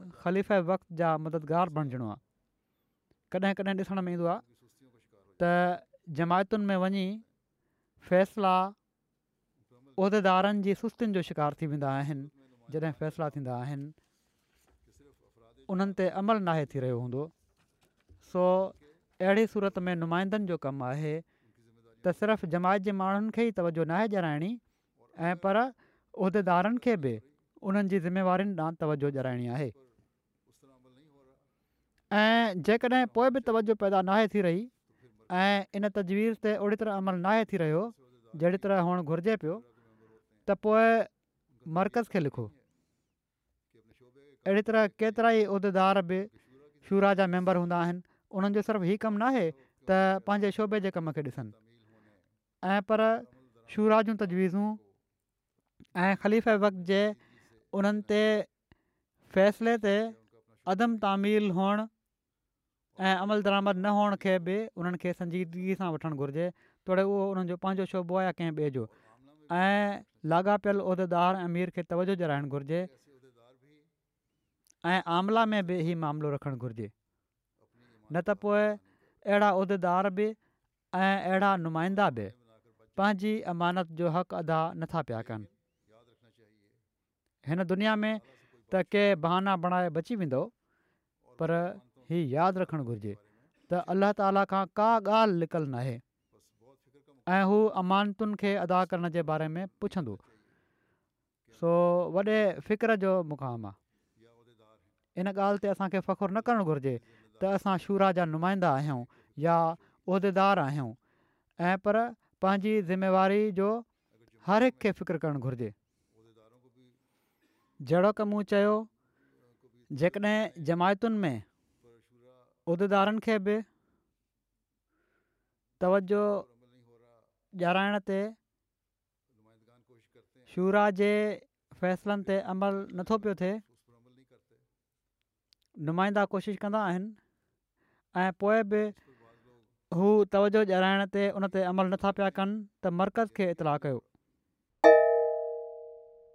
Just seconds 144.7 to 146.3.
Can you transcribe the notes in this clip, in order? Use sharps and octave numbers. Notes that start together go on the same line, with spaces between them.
A#4 D#5 E5 G#5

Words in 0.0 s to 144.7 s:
ख़लीफ़ वक़्त जा मददगार बणजणो आहे कॾहिं कॾहिं ॾिसण में ईंदो आहे त में वञी फ़ैसिला उहिदेदारनि जी सुस्तियुनि जो शिकार थी वेंदा आहिनि जॾहिं फ़ैसिला थींदा आहिनि अमल नाहे थी रहियो हूंदो सो अहिड़ी सूरत में नुमाइंदनि जो कमु आहे त सिर्फ़ु जमाइत जे माण्हुनि खे ई तवजो नाहे ऐं पर उहिदेदारनि खे बि उन्हनि जी ज़िम्मेवारियुनि ॾांहुं तवजो ॼराइणी आहे ऐं जेकॾहिं पोइ बि तवजो पैदा नाहे थी रही ऐं इन तजवीज़ ते ओड़ी तरह अमल नाहे थी रहियो जहिड़ी तरह हुअणु घुरिजे पियो त मर्कज़ खे लिखो अहिड़ी तरह केतिरा ई उहिदेदार बि शूरा जा मेंबर हूंदा आहिनि उन्हनि जो सिर्फ़ु हीअ कमु नाहे त पंहिंजे शोबे जे कम खे ॾिसनि ऐं पर शूरा जूं तजवीज़ूं ऐं ख़लीफ़े वक़्त जे उन्हनि ते फ़ैसिले ते अदम तामील हुअण ऐं अमल दरामद न हुअण खे बि उन्हनि खे संजीदगी सां वठणु घुरिजे तोड़े उहो उन्हनि जो पंहिंजो शोबो आहे या कंहिं ॿिए जो ऐं लाॻापियल उहिदेदार ऐं अमीर खे तवजो जराइणु घुरिजे ऐं आमला में बि इहो मामिलो रखणु घुरिजे न त पोइ अहिड़ा उहिदेदार बि ऐं अहिड़ा नुमाइंदा बि पंहिंजी अमानत जो हक़ अदा नथा पिया कनि हिन दुनिया में त कंहिं बहाना बणाए बची वेंदो पर हीउ यादि रखणु घुरिजे त अलाह ताला खां का ॻाल्हि लिकल नाहे ऐं हू अमानतुनि खे अदा करण जे बारे में पुछंदो सो वॾे फ़िक्र जो मुक़ामु आहे इन ॻाल्हि ते असांखे फ़खुरु न करणु घुरिजे त असां शूरा जा नुमाइंदा आहियूं या उहिदेदार आहियूं ऐं पर पंहिंजी ज़िम्मेवारी जो हरहिक खे फ़िक्रु करणु घुरिजे जहिड़ो क मूं चयो जेकॾहिं जमायतुनि में उहिदेदारनि खे बि तवजो ॼाराइण ते शूरा जे फ़ैसिलनि ते अमल नथो पियो थिए नुमाइंदा कोशिशि कंदा आहिनि ऐं पोइ बि हू तवजो ॼाणाइण ते उन ते अमल नथा पिया कनि त मर्कज़ खे इतलाउ कयो